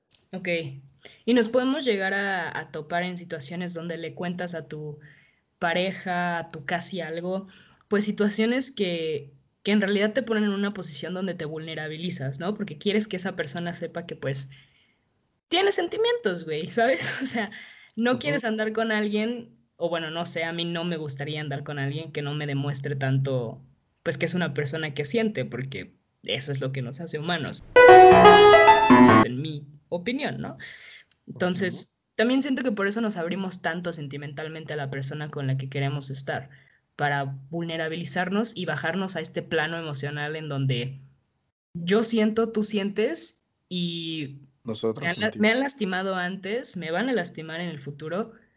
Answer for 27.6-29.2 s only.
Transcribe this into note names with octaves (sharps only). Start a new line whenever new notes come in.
B4
F#4
B1
G#4
E5
A5
B2
A2